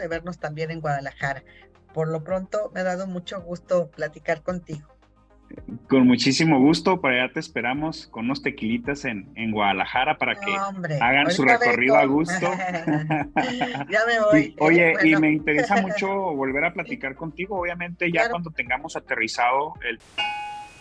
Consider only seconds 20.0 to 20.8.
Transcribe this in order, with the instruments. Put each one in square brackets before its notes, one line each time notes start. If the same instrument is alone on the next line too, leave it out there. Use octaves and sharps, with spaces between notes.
[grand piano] G#5 F#6 C#7 D#7 F7